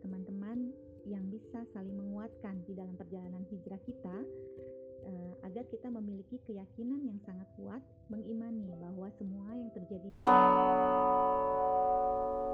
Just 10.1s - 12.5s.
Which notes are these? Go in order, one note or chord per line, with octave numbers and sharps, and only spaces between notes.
D3 F#3 B3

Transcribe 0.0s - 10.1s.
teman-teman yang bisa saling menguatkan di dalam perjalanan hijrah kita uh, agar kita memiliki keyakinan yang sangat kuat mengimani bahwa semua yang terjadi